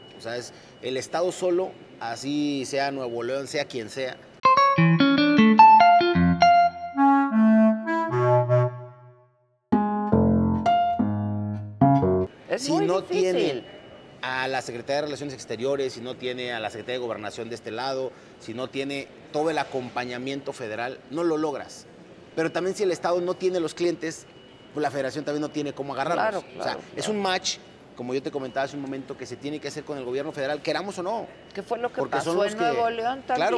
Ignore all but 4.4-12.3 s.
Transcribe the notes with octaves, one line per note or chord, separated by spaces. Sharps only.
C5
C#5
E3
C#4
D4
A3
A5
F5
F4
F2
F5
C#4
A3
E4
B2
B2
G#3
F1
F5
G#2
C#3
F#2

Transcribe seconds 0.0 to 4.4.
O sea, es el Estado solo, así sea Nuevo León, sea quien sea,